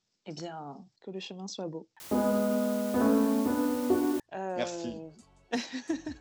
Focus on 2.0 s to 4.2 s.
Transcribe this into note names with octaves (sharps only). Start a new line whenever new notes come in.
G#3 B3
B3
A3 C#4
B3 D4
D4 F#4